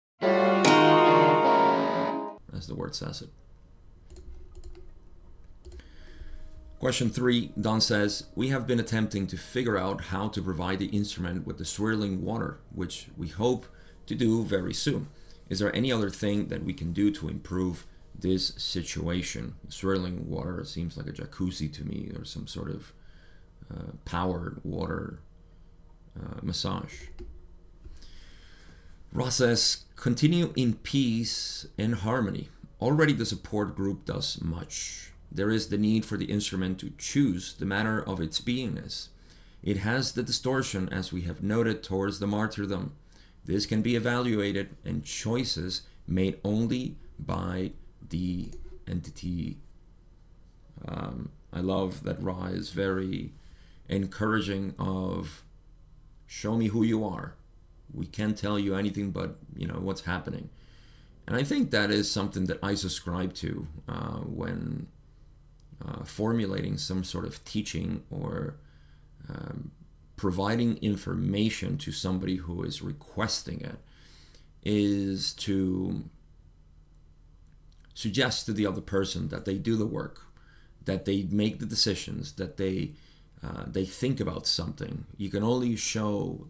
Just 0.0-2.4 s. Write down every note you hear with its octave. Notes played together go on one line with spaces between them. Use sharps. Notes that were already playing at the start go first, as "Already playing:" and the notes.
A2 G3 F4 F#4
D#3 G#3 D#4 A#4
D#3 D4
C#4 E4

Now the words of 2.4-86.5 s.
as the word says it. Question three, Don says, We have been attempting to figure out how to provide the instrument with the swirling water, which we hope to do very soon. Is there any other thing that we can do to improve this situation? Swirling water seems like a jacuzzi to me or some sort of uh, powered water uh, massage. Ra says, continue in peace and harmony. Already the support group does much there is the need for the instrument to choose the manner of its beingness. It has the distortion, as we have noted, towards the martyrdom. This can be evaluated and choices made only by the entity. Um, I love that Ra is very encouraging of show me who you are. We can't tell you anything but you know what's happening, and I think that is something that I subscribe to uh, when uh, formulating some sort of teaching or um, providing information to somebody who is requesting it is to suggest to the other person that they do the work, that they make the decisions, that they uh, they think about something. You can only show